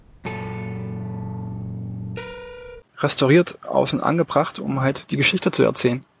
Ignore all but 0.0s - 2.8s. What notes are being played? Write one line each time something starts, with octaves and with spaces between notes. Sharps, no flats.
F#2 A#2 A4
A#4 B4